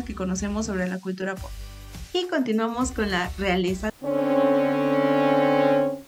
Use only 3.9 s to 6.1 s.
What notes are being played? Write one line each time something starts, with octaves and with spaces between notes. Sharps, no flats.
D3 C4 C#4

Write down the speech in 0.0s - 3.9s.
que conocemos sobre la cultura pop. Y continuamos con la realeza